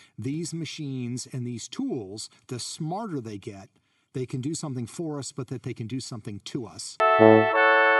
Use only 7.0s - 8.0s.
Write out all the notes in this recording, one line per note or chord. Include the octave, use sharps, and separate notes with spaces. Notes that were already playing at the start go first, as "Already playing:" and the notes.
Already playing: F#4 A4 E5
A2
E4 A4 C#5 F#5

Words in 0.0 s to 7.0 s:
these machines and these tools, the smarter they get, they can do something for us, but that they can do something to us.